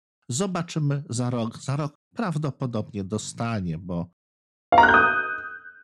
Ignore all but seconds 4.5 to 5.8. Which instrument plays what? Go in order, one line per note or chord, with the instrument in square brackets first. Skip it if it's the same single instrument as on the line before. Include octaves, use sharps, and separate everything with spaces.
[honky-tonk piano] F5
A#5
F#6
G6
D#6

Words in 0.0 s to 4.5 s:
Zobaczymy za rok. Za rok prawdopodobnie dostanie, bo